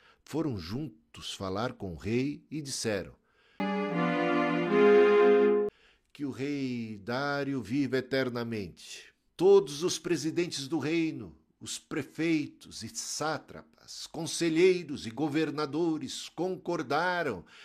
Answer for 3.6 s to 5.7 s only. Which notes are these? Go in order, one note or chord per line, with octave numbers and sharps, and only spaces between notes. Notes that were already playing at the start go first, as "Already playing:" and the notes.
Already playing: G3 D4 G#4
F3 B3 D4 F4
G#3 C4 F4 G#4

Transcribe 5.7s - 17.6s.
Que o rei Dário viva eternamente. Todos os presidentes do reino, os prefeitos e sátrapas, conselheiros e governadores concordaram